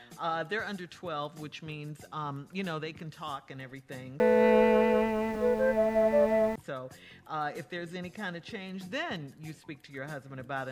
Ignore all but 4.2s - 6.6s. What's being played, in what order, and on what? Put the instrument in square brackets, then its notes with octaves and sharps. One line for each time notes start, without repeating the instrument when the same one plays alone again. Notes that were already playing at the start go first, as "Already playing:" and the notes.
Already playing: [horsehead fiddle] A3 [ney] B4
[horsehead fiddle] A3 [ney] B4
[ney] C5
E5
E5
D5
E5